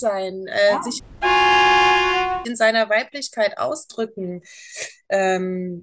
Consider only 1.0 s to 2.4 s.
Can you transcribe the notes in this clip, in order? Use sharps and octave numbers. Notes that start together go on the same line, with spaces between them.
F4 F#4 G#5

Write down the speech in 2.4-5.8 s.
in seiner Weiblichkeit ausdrücken, ähm,